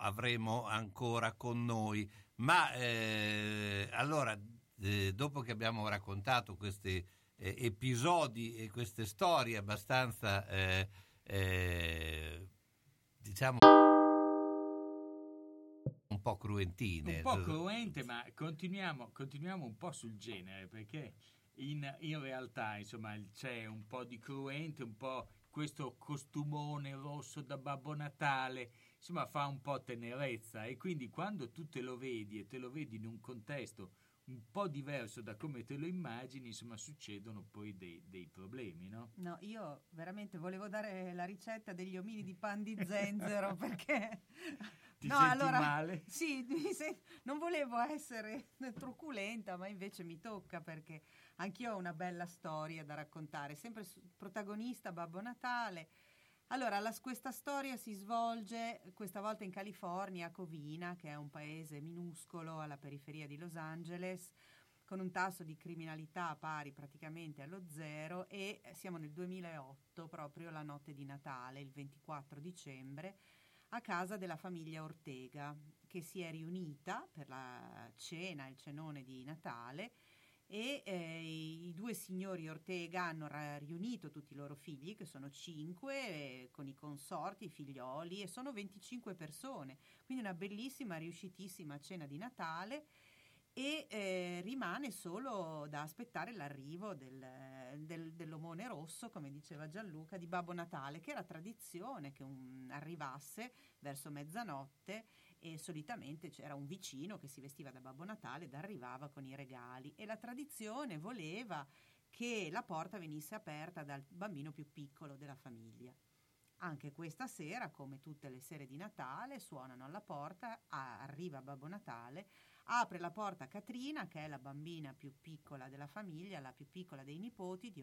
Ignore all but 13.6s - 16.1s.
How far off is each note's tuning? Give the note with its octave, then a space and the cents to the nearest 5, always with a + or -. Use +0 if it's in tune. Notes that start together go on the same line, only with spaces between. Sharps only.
D#4 -15 G4 +25 B4 +0